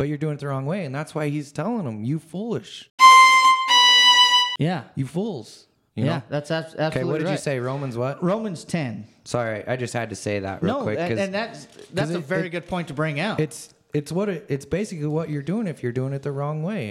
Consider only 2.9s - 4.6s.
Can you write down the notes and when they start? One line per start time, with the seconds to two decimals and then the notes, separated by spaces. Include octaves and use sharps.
3.00 C6
3.69 B5